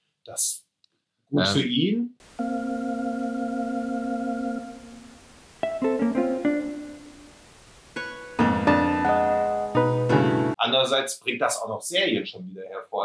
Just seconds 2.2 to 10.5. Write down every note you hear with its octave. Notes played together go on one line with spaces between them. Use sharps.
A#3 C4 F5
E5
C4 A4
A#3 C#4
C4 C#4 F4
D4
B4 C#5 C#6
F2 G#2 A#3 B3
F2 D4 A5
G#3 D#5 F#5
B2 D#4 B4
G2 C#3 A3 E4 F#4